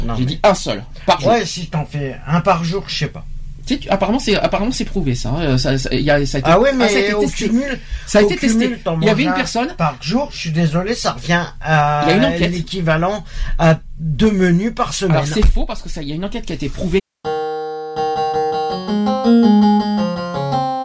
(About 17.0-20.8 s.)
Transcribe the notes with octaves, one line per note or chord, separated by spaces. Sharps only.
D#3
D#3
D#3
D#3
D#3
F#3
G#3
C4
A#3
G#3
G#3
G#3
F3
F3
C#3
C4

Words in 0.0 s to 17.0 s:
Non, J'ai mais- dit un seul par jour. Ouais, si t'en fais un par jour, je sais pas. Tu sais, tu- apparemment, c'est apparemment c'est prouvé ça. hein. Ça, ça, il y a, ça a été, Ah ouais, ça a été mais testé. cumul, Ça a été testé. cumul, Il y avait une un personne. par jour. Je suis désolé, ça revient à l'équivalent à deux menus par semaine. Alors c'est faux parce que ça, il y a une enquête qui a été prouvée.